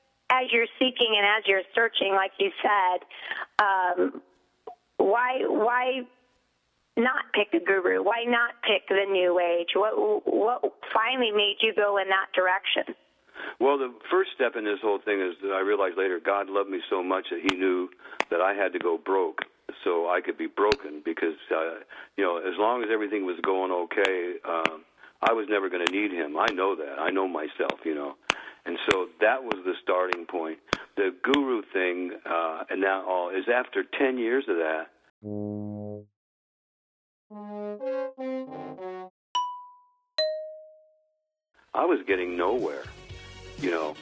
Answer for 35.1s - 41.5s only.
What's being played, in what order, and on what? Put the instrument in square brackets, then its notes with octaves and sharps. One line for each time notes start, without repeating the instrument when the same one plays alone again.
[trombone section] G#2
[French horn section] G#3
C#4 C5
C4
F#2 D3 D#3 C4
F#3
[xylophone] B5
D#5